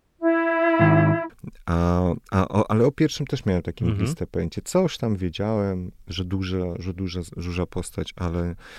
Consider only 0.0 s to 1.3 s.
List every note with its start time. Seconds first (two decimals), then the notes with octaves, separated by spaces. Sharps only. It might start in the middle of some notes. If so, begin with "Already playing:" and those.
0.22 E4
0.79 G#2 D#3